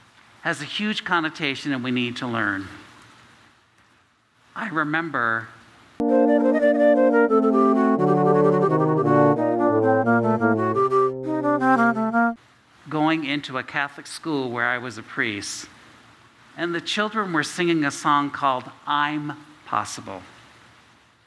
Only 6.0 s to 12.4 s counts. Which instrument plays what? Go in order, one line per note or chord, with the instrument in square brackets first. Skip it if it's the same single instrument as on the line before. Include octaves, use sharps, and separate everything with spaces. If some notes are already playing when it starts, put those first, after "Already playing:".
Already playing: [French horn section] A#3 D4
[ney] C5
D5
A#4
C5
D#5
[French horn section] A#3 D4 [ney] D5
[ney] D#5
D5
C5
A#4
[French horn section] A3 C4 [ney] A4
[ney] A4
G4
F#4
[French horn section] D3 F#3 [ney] F#4
[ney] G4
F#4
G4
F#4
G4
F#4
G4
[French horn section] C3 D#3 [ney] F#4
[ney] G4
F#4
G4
[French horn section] A#2 D3 [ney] F#4
[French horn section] A#2 [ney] D#4
[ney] D4
[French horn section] A2
[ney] C4
[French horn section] A#2 [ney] A#3
[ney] A3
[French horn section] A2 [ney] A#3
[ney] F#4
[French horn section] C3 [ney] G4
[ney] G4
D#4
D4
C4
A#3
A3
A#3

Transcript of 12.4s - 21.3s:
going into a Catholic school where I was a priest, and the children were singing a song called I'm Possible